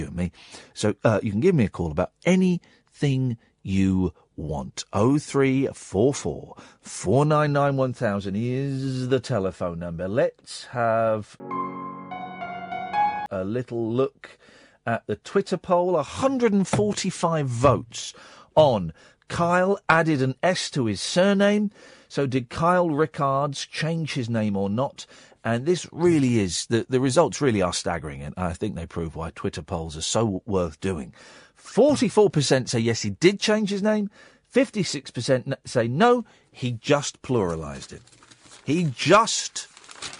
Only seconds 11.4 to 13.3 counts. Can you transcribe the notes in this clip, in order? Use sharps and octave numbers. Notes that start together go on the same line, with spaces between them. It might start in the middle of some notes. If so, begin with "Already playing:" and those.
Already playing: C#3 F#3 A#3 C#4
C6
F#5
F5
F#5
G#5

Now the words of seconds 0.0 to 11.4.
and me. So uh, you can give me a call about anything you want. 0344 499 1000 is the telephone number. Let's have